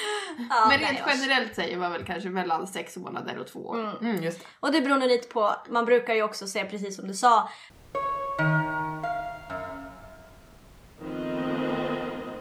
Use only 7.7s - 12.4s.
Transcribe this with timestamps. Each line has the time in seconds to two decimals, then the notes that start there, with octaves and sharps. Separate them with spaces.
7.95 C#5
8.38 D#3
9.03 F5
9.50 F#2
10.99 D#3 F3 A3 B3 C4 D#5